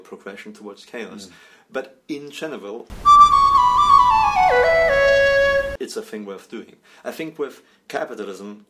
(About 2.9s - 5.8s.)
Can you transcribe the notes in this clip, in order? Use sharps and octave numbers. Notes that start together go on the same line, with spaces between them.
D6
D6
C#6
C#6
B5
D6
C#6
B5
A5
G#5
F#5
B4
E5
C#5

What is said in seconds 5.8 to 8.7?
it's a thing worth doing. I think with capitalism,